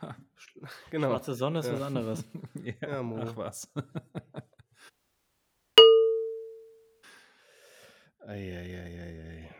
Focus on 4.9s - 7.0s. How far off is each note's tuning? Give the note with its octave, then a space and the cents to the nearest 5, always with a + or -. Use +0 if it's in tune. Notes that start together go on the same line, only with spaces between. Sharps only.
A4 +35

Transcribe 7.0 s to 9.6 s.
Eieieiei.